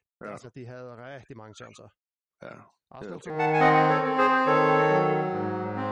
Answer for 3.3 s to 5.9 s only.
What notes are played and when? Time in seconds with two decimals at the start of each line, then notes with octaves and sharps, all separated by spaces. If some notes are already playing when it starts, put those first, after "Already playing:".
Already playing: D#3
3.39 F#5 A5
3.54 G#5
3.60 C4 D#5 F#5
3.89 A4 C#5
4.04 C4
4.18 G#4 C5
4.46 D#3 A4 C#5
4.89 F#3
5.32 G#2
5.76 C4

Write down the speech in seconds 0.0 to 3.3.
Ja. altså, de havde rigtig mange chancer. Ja. Arsenal okay.